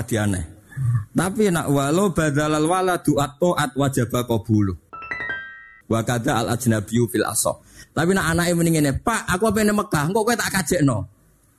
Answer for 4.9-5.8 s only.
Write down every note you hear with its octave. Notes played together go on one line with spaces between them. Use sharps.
E6
E7
B6
A#6
G6